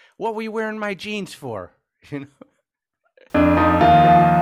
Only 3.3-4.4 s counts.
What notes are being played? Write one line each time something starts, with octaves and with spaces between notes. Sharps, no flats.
F2 D4
F3 D#4
D#2 F4
F3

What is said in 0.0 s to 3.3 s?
what were you wearing my jeans for? You know.